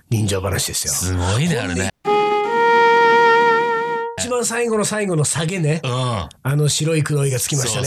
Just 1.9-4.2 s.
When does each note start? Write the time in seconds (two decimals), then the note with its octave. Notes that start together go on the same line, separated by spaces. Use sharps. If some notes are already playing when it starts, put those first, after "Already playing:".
2.07 G#4
2.49 A#4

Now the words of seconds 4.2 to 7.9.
一番最後の最後の下げね。うん。あの白い黒いがつきましたね。